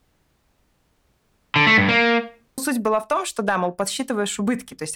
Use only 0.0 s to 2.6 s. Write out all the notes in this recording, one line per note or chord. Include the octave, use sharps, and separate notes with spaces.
D3
A3
G2
A#3